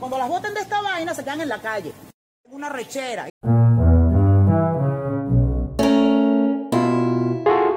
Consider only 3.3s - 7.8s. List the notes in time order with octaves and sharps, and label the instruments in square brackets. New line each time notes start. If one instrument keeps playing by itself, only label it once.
[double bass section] A#2
E2
G2
E3
C#3
B1
[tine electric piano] A3 [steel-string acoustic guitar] C#4 A#4
[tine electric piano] B2 F4 [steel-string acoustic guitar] E4
[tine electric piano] F4 F#4 A4 [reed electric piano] G#4